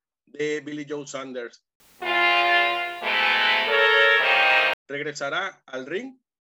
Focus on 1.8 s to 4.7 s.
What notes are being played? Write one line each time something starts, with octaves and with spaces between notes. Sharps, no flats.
E2 F4
G#2 B2 E3 G#3 A3
A4 A#4 C#5
D#3 E3 G3 A#3 C4 D#4